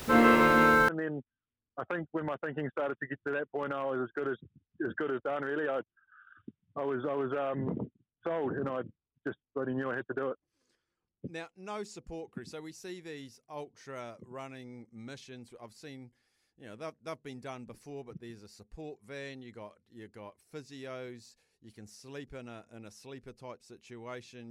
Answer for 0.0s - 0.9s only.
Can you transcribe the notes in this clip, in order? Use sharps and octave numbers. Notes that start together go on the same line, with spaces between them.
D#2 D#3 A#3 D4 F4 A4 C5
A4 C5
A4 C5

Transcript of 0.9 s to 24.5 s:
And then I think when my thinking started to get to that point, I was as good as as good as done. Really, I I was I was um, sold, and I just bloody knew I had to do it. Now, no support crew. So we see these ultra running missions. I've seen, you know, they've, they've been done before, but there's a support van. You got you got physios. You can sleep in a in a sleeper type situation.